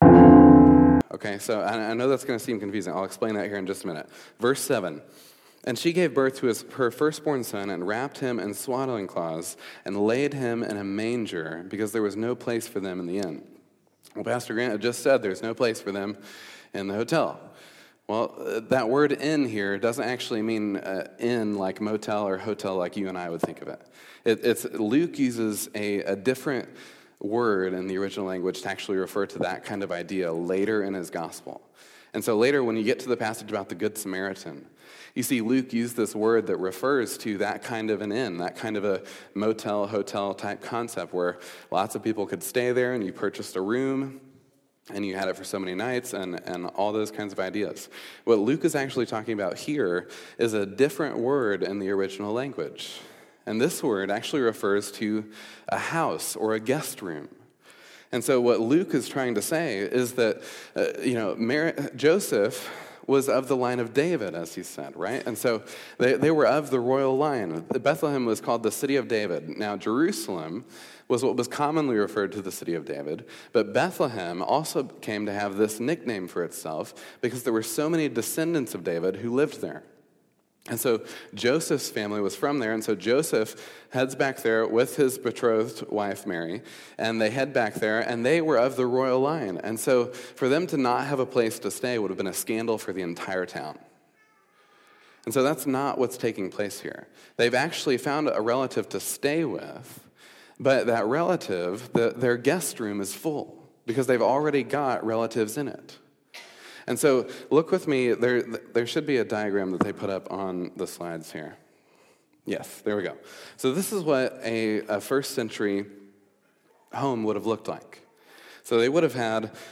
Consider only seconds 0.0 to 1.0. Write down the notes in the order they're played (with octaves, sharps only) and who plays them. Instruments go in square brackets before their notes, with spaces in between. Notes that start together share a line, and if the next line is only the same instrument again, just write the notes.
[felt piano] E2 D3 F3 C4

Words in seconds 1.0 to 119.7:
Okay, so I, I know that's going to seem confusing. I'll explain that here in just a minute. Verse 7. And she gave birth to his, her firstborn son and wrapped him in swaddling cloths and laid him in a manger because there was no place for them in the inn. Well, Pastor Grant had just said there's no place for them in the hotel. Well, uh, that word inn here doesn't actually mean uh, inn like motel or hotel like you and I would think of it. it it's, Luke uses a, a different word in the original language to actually refer to that kind of idea later in his gospel. And so later, when you get to the passage about the Good Samaritan, you see Luke used this word that refers to that kind of an inn, that kind of a motel, hotel type concept where lots of people could stay there and you purchased a room and you had it for so many nights and, and all those kinds of ideas. What Luke is actually talking about here is a different word in the original language. And this word actually refers to a house or a guest room. And so, what Luke is trying to say is that, uh, you know, Mary, Joseph was of the line of David, as he said, right? And so they, they were of the royal line. Bethlehem was called the city of David. Now, Jerusalem was what was commonly referred to the city of David, but Bethlehem also came to have this nickname for itself because there were so many descendants of David who lived there. And so Joseph's family was from there, and so Joseph heads back there with his betrothed wife Mary, and they head back there, and they were of the royal line. And so for them to not have a place to stay would have been a scandal for the entire town. And so that's not what's taking place here. They've actually found a relative to stay with, but that relative, the, their guest room is full because they've already got relatives in it. And so look with me, there, there should be a diagram that they put up on the slides here. Yes, there we go. So this is what a, a first century home would have looked like. So they would have had